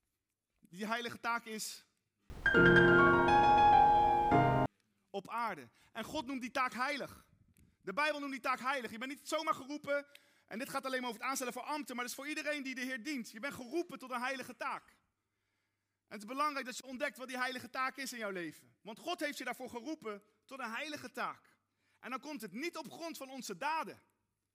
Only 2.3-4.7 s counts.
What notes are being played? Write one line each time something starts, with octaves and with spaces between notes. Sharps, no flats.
G6
C3 F3 A#3 F6
G6
G6
F6
C#6
A#5
G#5
G#5
G#5
G5
C3 D#3 G#3 F5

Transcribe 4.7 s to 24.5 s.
op aarde. En God noemt die taak heilig. De Bijbel noemt die taak heilig. Je bent niet zomaar geroepen en dit gaat alleen maar over het aanstellen voor ambten, maar dat is voor iedereen die de Heer dient. Je bent geroepen tot een heilige taak. En het is belangrijk dat je ontdekt wat die heilige taak is in jouw leven. Want God heeft je daarvoor geroepen tot een heilige taak. En dan komt het niet op grond van onze daden.